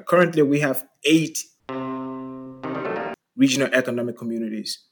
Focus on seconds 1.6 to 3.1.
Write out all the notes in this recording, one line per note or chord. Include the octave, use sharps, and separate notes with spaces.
C3
C3 D#3
D#3 G3
F#3 A3
G3 A#3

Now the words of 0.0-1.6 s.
Currently, we have eight